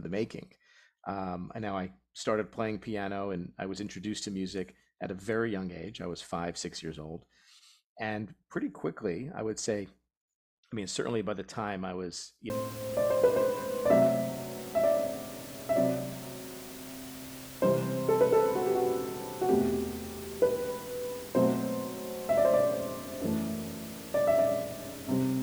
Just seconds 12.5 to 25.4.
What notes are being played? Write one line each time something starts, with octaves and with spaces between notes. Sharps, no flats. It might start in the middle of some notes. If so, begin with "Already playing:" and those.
Already playing: A2 C4 C5
D5
C5
B4
C5
D5
C3 F#3 A3 C4 E5
E5
D5
E5
C3 F#3 C4 D5
C3 E3 G3 C4 C5
A4
B4
A4
F#4
G4
F#4
F#4
E2 B2 A3 C4 G4
B4
B2 F#3 A3 C4 C5
E5
D5
C5
D5
F#2 E3 A3
D5
E5
D5
C3 G3 C4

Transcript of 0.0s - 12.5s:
the making um, and now i started playing piano and I was introduced to music at a very young age. I was five, six years old. And pretty quickly, I would say, I mean, certainly by the time I was, you